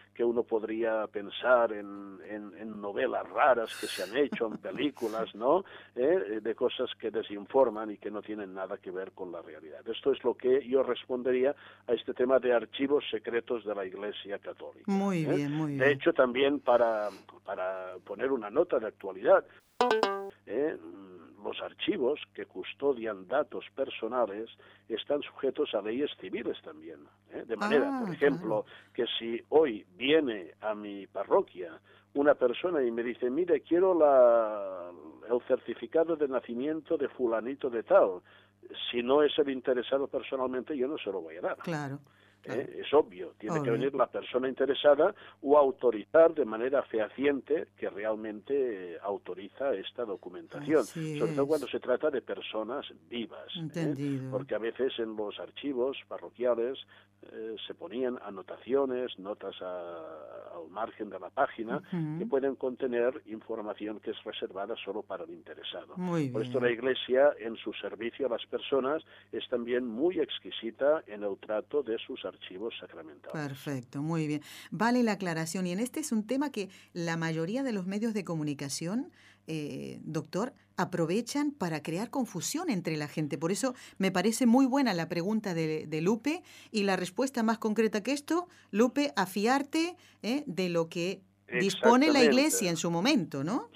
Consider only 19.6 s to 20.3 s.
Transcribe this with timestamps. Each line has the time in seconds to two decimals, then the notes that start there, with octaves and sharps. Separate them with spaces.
19.81 B3
19.91 A3
20.03 G3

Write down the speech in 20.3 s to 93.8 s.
¿eh? Los archivos que custodian datos personales están sujetos a leyes civiles también. ¿eh? De manera, por ah, ejemplo, que si hoy viene a mi parroquia una persona y me dice, mire, quiero la, el certificado de nacimiento de fulanito de tal, si no es el interesado personalmente, yo no se lo voy a dar. Claro. ¿Eh? es obvio, tiene que venir la persona interesada o autorizar de manera fehaciente que realmente eh, autoriza esta documentación, sobre todo cuando se trata de personas vivas, ¿eh? porque a veces en los archivos parroquiales se ponían anotaciones, notas al margen de la página que pueden contener información que es reservada solo para el interesado. Por esto la Iglesia en su servicio a las personas es también muy exquisita en el trato de sus archivos archivos sacramentales. Perfecto, muy bien. Vale la aclaración. Y en este es un tema que la mayoría de los medios de comunicación, eh, doctor, aprovechan para crear confusión entre la gente. Por eso me parece muy buena la pregunta de, Lupe y la respuesta más concreta que esto, Lupe, afiarte eh, de lo que dispone la Iglesia en su momento, ¿no?